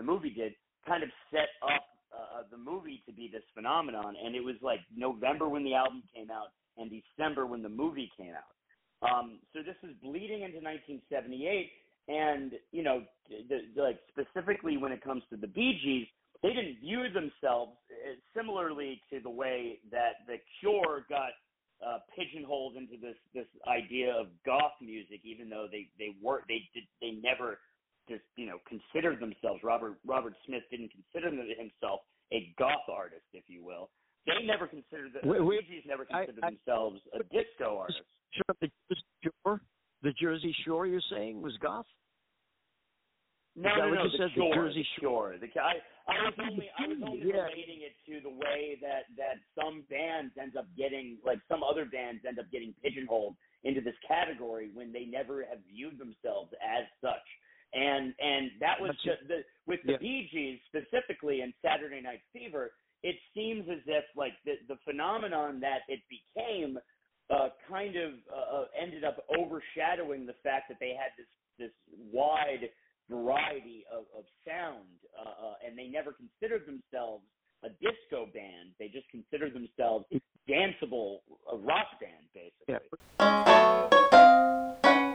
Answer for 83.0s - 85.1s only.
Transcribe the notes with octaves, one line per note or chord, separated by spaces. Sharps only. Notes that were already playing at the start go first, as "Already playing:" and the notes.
G#3 C#4
F#3 A3 B3 A4 C#5
C#5
C4 D#5 F5
C#4 B4 F#5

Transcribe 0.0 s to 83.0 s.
movie did, kind of set up uh, the movie to be this phenomenon. And it was like November when the album came out and December when the movie came out. Um, so this is bleeding into 1978, and you know, the, the, like specifically when it comes to the Bee Gees, they didn't view themselves uh, similarly to the way that the Cure got uh, pigeonholed into this this idea of goth music, even though they they were they did they never just you know considered themselves. Robert Robert Smith didn't consider himself a goth artist, if you will. They never considered the, We- we- the Bee Gees never considered I- themselves a disco artist. Sure, the Jersey Shore, the Jersey Shore, you're saying was goth? No, no, no, the said, the Jersey shore. The, I, I was only, I was only Yeah. relating it to the way that that some bands end up getting, like some other bands end up getting pigeonholed into this category when they never have viewed themselves as such. And and that was just the with the Yeah. Bee Gees specifically and Saturday Night Fever. It seems as if like the the phenomenon that it became uh, kind of uh, uh, ended up overshadowing the fact that they had this this wide variety of, of sound, uh, uh, and they never considered themselves a disco band. They just considered themselves danceable, a rock band, basically. Yeah.